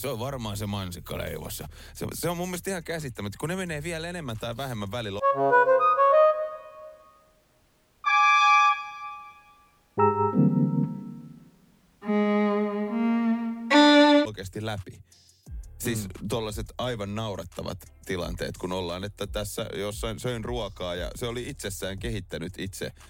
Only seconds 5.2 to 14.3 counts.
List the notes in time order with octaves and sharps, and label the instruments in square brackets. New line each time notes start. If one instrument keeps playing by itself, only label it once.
[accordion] C#5
C#3
B4
C5
D#6
C#5
D#5
[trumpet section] G#5 D6
[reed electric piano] G#2 G4 G#4 A#5 E6
D3 E3 F#3 G3 A#3 C4
[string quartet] G#3
A#3
D4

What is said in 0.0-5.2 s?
Se on varmaan se mansikkaleivos. Se, se on mun mielestä ihan käsittämättä, kun ne menee vielä enemmän tai vähemmän välillä